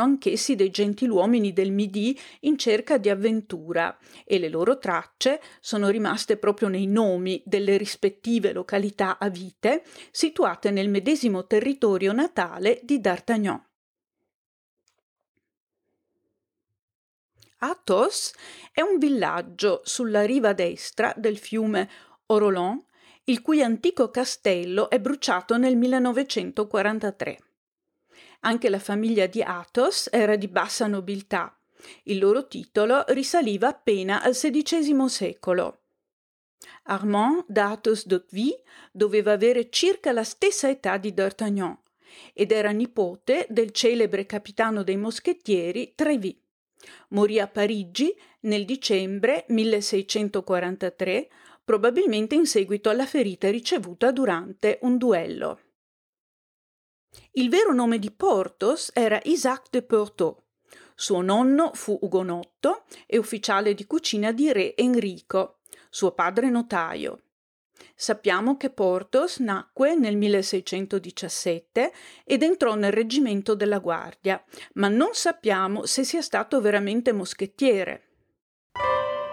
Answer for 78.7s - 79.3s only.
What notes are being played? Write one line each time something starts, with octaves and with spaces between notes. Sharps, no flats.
C5 D5 B5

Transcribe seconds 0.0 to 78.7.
anch'essi dei gentiluomini del Midi in cerca di avventura e le loro tracce sono rimaste proprio nei nomi delle rispettive località a vite situate nel medesimo territorio natale di D'Artagnan. Athos è un villaggio sulla riva destra del fiume Orolon, il cui antico castello è bruciato nel 1943. Anche la famiglia di Athos era di bassa nobiltà. Il loro titolo risaliva appena al XVI secolo. Armand d'Athos d'Hauteville doveva avere circa la stessa età di D'Artagnan ed era nipote del celebre capitano dei moschettieri Tréville. Morì a Parigi nel dicembre 1643, probabilmente in seguito alla ferita ricevuta durante un duello. Il vero nome di Porthos era Isaac de Porto. Suo nonno fu ugonotto e ufficiale di cucina di re Enrico, suo padre notaio. Sappiamo che Portos nacque nel 1617 ed entrò nel reggimento della Guardia, ma non sappiamo se sia stato veramente moschettiere.